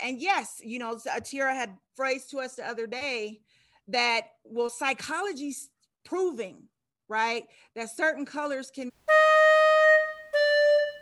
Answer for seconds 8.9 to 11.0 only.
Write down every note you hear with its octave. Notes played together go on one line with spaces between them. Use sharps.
D#5
D5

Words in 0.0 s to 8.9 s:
and yes, you know, Atira had phrased to us the other day that, well, psychology's proving, right, that certain colors can